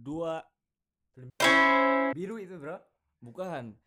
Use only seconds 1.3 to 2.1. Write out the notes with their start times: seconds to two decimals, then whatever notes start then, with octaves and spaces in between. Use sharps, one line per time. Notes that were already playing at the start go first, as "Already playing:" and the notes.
1.40 C#4 E4 C5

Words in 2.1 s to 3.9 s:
biru itu bro Bukan,